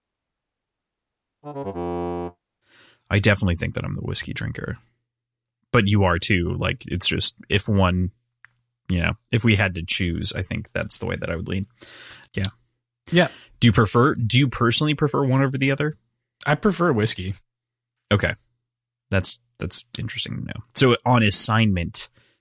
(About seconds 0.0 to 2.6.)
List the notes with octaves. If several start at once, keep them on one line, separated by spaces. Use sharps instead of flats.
D3
C#3
G2
F2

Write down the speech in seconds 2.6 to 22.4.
I definitely think that I'm the whiskey drinker, but you are too. Like it's just if one, you know, if we had to choose, I think that's the way that I would lean. Yeah, yeah. Do you prefer? Do you personally prefer one over the other? I prefer whiskey. Okay, that's that's interesting to know. So on assignment